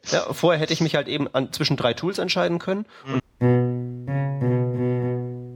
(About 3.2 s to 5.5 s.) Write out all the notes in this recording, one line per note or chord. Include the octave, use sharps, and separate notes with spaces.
B2
C#3
B2
B2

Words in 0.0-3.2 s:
Ja, vorher hätte ich mich halt eben an, zwischen drei Tools entscheiden können und mhm.